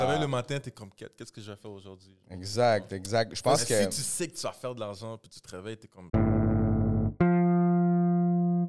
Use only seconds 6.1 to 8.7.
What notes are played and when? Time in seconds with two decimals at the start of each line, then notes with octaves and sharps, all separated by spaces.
6.14 G1 A2
7.21 F3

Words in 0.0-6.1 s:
te réveilles le matin, t'es comme, qu'est-ce que je vais faire aujourd'hui? Exact, exact. Je pense que. Si tu sais que tu vas faire de l'argent, puis tu te réveilles, t'es comme,